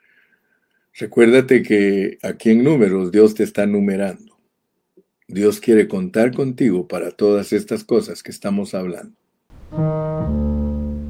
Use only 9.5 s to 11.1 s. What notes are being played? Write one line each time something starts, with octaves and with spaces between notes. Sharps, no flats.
D#3
D2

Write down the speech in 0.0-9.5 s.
Recuérdate que aquí en números Dios te está numerando. Dios quiere contar contigo para todas estas cosas que estamos hablando.